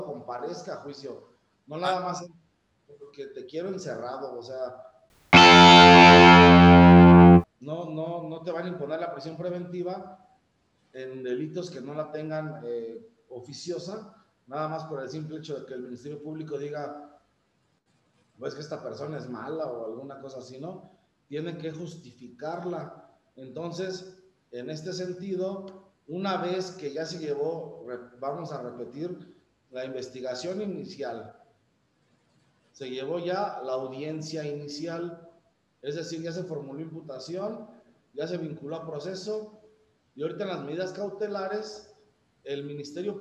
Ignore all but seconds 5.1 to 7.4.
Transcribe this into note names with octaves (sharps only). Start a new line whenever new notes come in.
F2 A4